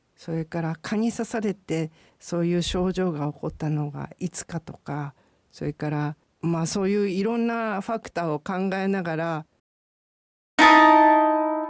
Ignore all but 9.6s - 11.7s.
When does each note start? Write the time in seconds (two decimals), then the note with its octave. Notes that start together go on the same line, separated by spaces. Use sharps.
10.59 D#4 E4 A5 D#6